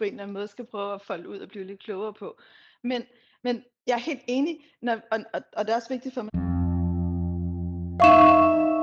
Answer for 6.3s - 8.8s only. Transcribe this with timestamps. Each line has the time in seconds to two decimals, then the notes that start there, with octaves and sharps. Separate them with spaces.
6.34 F2
8.00 D#4 E5 F5 C#6 E7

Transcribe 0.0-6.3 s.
en eller anden måde skal prøve at folde ud og blive lidt klogere på. Men, men jeg er helt enig, når, og, og, og det er også vigtigt for mig